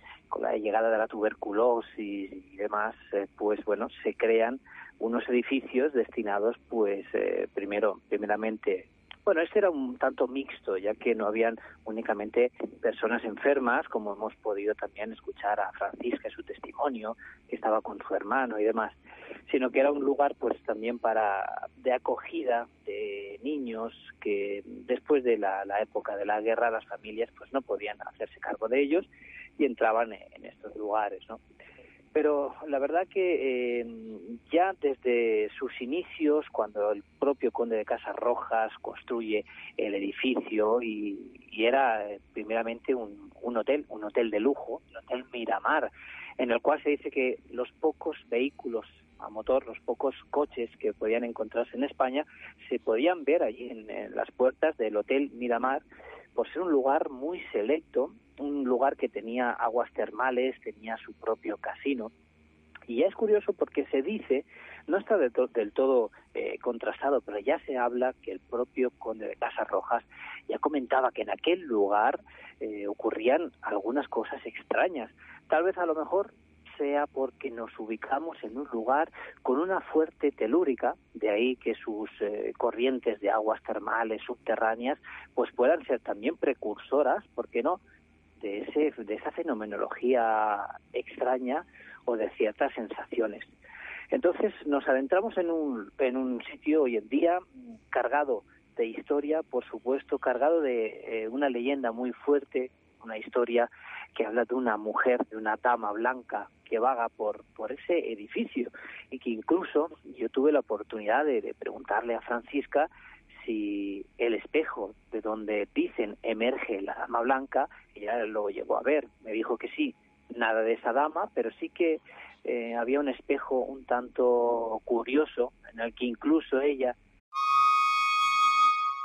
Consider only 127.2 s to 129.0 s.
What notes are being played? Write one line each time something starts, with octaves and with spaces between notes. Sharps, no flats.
C#6 D#6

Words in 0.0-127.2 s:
con la llegada de la tuberculosis y demás, eh, pues bueno, se crean unos edificios destinados, pues eh, primero, primeramente, bueno, este era un tanto mixto, ya que no habían únicamente personas enfermas, como hemos podido también escuchar a Francisca en su testimonio, que estaba con su hermano y demás, sino que era un lugar, pues también para de acogida de niños que después de la, la época de la guerra las familias pues no podían hacerse cargo de ellos y entraban en estos lugares, ¿no? Pero la verdad que eh, ya desde sus inicios, cuando el propio conde de Casas Rojas construye el edificio y, era eh, primeramente un, un, hotel, un hotel de lujo, el Hotel Miramar, en el cual se dice que los pocos vehículos a motor, los pocos coches que podían encontrarse en España, se podían ver allí en las puertas del Hotel Miramar por ser un lugar muy selecto, un lugar que tenía aguas termales, tenía su propio casino. Y ya es curioso porque se dice, no está del, todo eh, contrastado, pero ya se habla que el propio conde de Casas Rojas ya comentaba que en aquel lugar eh, ocurrían algunas cosas extrañas. Tal vez a lo mejor sea porque nos ubicamos en un lugar con una fuerte telúrica, de ahí que sus eh, corrientes de aguas termales subterráneas pues puedan ser también precursoras, ¿por qué no?, de, ese, de esa fenomenología extraña o de ciertas sensaciones. Entonces nos adentramos en un, en un sitio hoy en día cargado de historia, por supuesto, cargado de eh, una leyenda muy fuerte, una historia que habla de una mujer, de una dama blanca que vaga por, por ese edificio. Y que incluso yo tuve la oportunidad de, preguntarle a Francisca si el espejo de donde dicen emerge la dama blanca, ella lo llegó a ver, me dijo que sí, nada de esa dama, pero sí que eh, había un espejo un tanto curioso en el que incluso ella